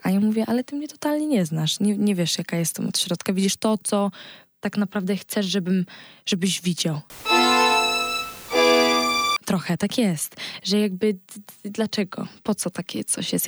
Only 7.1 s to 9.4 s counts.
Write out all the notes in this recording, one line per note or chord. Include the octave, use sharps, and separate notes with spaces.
B3 F4 A4 E6
B3 E4 G#4 D6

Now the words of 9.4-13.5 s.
Trochę tak jest, że jakby dlaczego, po co takie coś jest.